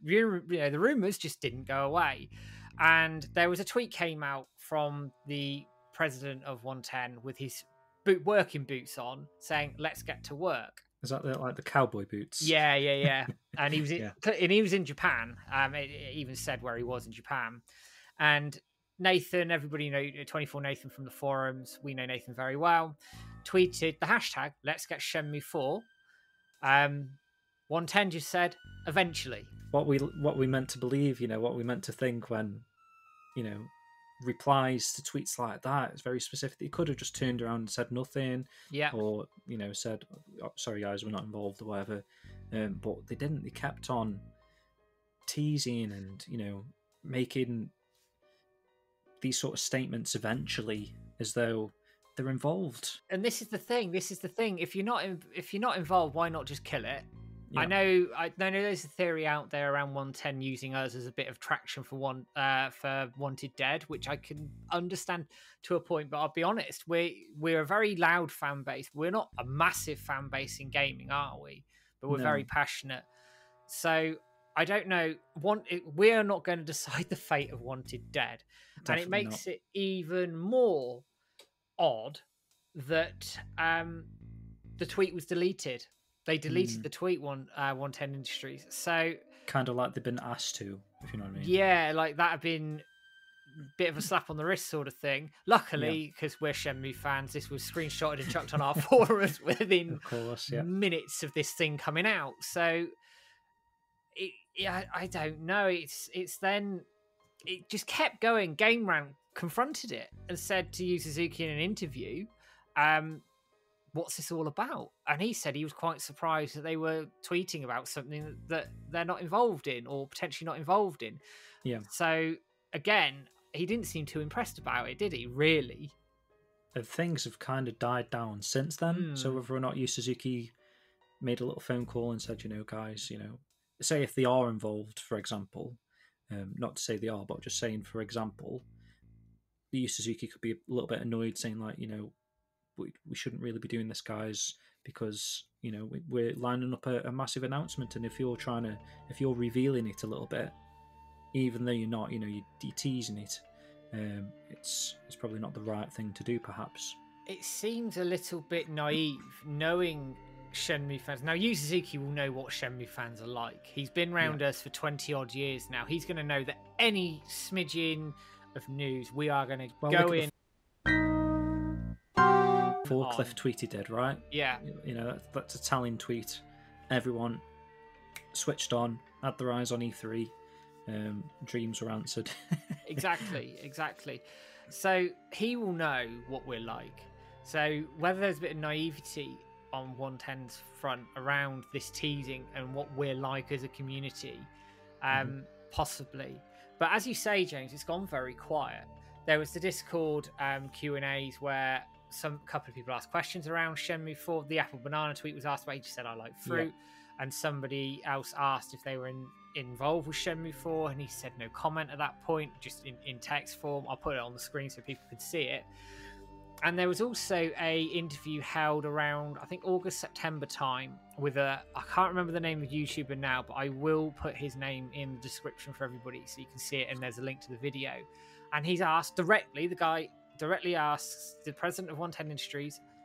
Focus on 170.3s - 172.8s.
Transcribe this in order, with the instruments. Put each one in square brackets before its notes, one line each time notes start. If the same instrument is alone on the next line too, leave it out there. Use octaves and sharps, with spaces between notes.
[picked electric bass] A#1 [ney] D#4 [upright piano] G6 A#6 B6
[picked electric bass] B2 F#3 [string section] G4 [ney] F#5 [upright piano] C6 F6 G6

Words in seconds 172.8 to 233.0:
the Forklift on. tweet he did, right? Yeah, You know, that's, that's a telling tweet. Everyone switched on, had their eyes on E3. Um, dreams were answered. exactly, exactly. So he will know what we're like. So whether there's a bit of naivety on 110's front around this teasing and what we're like as a community, um, possibly. But as you say, James, it's gone very quiet. There was the Discord um, Q and A's where some couple of people asked questions around Shenmue 4. The Apple Banana tweet was asked about. He just said, "I like fruit," and somebody else asked if they were in, involved with Shenmue 4, and he said no comment at that point, just in, in text form. I'll put it on the screen so people could see it. And there was also a interview held around I think August September time with a I can't remember the name of YouTuber now, but I will put his name in the description for everybody so you can see it. And there's a link to the video. And he's asked directly, the guy directly asks the president of 110 Industries,